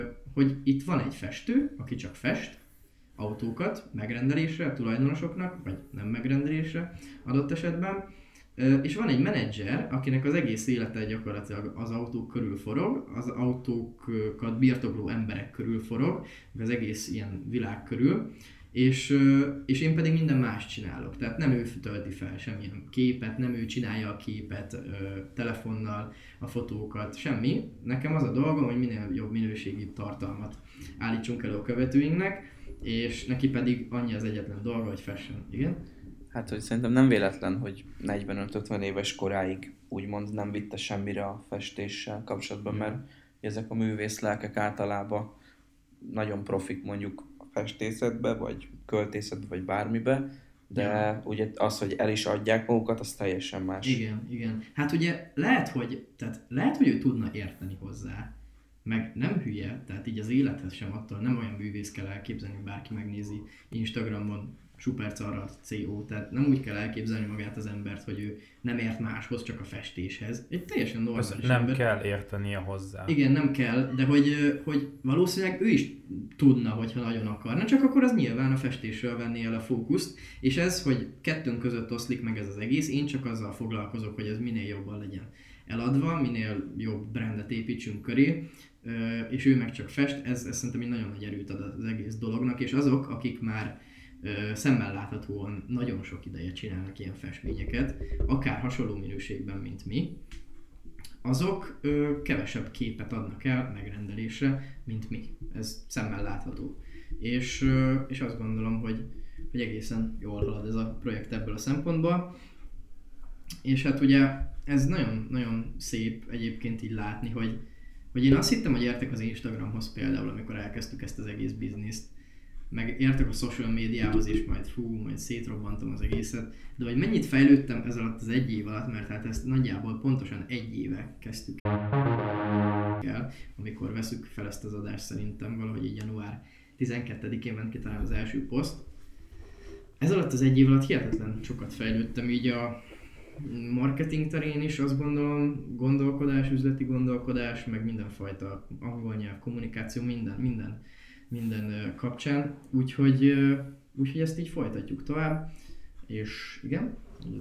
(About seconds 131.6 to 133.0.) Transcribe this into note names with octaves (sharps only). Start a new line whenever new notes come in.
G#2
C#3
A#2
G#2